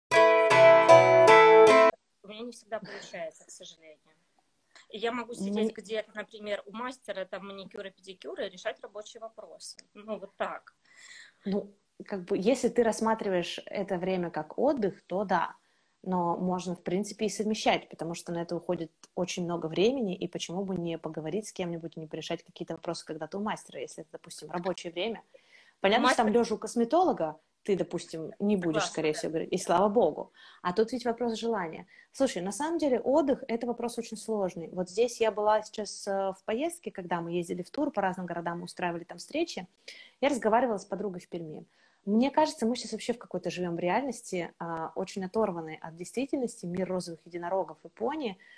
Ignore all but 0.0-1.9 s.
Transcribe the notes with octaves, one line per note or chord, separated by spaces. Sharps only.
A3 E4 B4
C3 E3 A3 E4
B2 F#3 B3 E4
E3 A3 E4 A4
A3 C4 E4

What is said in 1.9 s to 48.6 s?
А... У меня не всегда получается, к сожалению. Я могу сидеть где-то, например, у мастера там маникюра, педикюра и решать рабочие вопросы. Ну, вот так. Ну, как бы, если ты рассматриваешь это время как отдых, то да. Но можно, в принципе, и совмещать, потому что на это уходит очень много времени, и почему бы не поговорить с кем-нибудь, не порешать какие-то вопросы когда-то у мастера, если это, допустим, рабочее время. Понятно, Мастер... что там лежа у косметолога, ты, допустим, не будешь, Классно, скорее да. всего, говорить, и слава богу. А тут ведь вопрос желания. Слушай, на самом деле отдых– это вопрос очень сложный. Вот здесь я была сейчас э, в поездке, когда мы ездили в тур по разным городам, устраивали там встречи. Я разговаривала с подругой в Перми. Мне кажется, мы сейчас вообще в какой-то живем реальности, а, очень оторванной от действительности, мир розовых единорогов и пони.